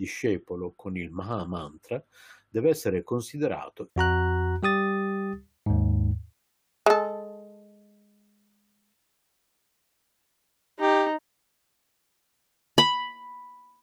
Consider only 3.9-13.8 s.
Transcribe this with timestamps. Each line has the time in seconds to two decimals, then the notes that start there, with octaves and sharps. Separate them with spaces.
3.96 F2 F#4 A#5 F#6
4.63 G3 G4 D#6 A6
5.66 D#2 G#2
6.86 G#3 A4
10.80 D#4 G4
12.78 B5